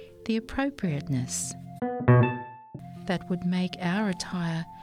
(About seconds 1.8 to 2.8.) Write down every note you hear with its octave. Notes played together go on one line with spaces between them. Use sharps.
B3
B2
A5